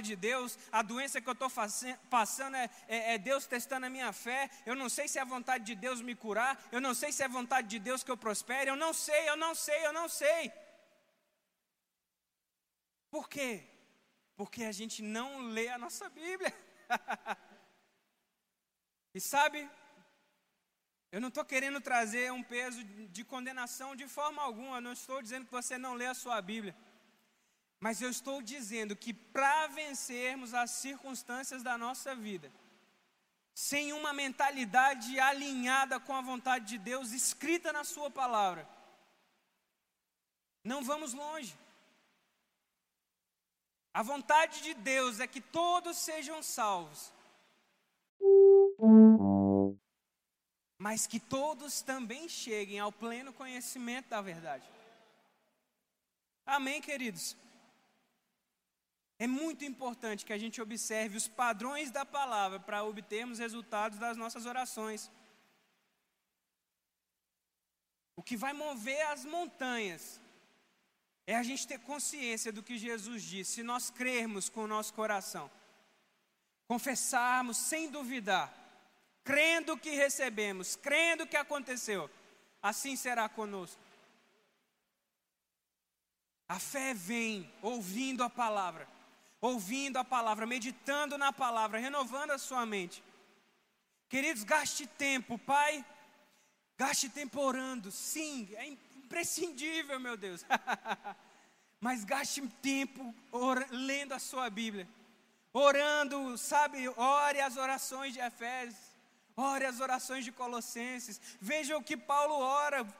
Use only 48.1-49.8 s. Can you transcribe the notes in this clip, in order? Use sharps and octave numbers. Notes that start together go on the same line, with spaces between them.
G4
A3
G2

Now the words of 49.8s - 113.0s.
mas que todos também cheguem ao pleno conhecimento da verdade. Amém, queridos? É muito importante que a gente observe os padrões da palavra para obtermos resultados das nossas orações. O que vai mover as montanhas é a gente ter consciência do que Jesus disse, se nós crermos com o nosso coração, confessarmos sem duvidar, crendo que recebemos, crendo que aconteceu, assim será conosco. A fé vem ouvindo a palavra, ouvindo a palavra, meditando na palavra, renovando a sua mente. Queridos, gaste tempo, Pai, gaste tempo orando, sim, é imprescindível, meu Deus. Mas gaste tempo lendo a sua Bíblia, orando, sabe? Ore as orações de Efésios, ore as orações de Colossenses. Veja o que Paulo ora.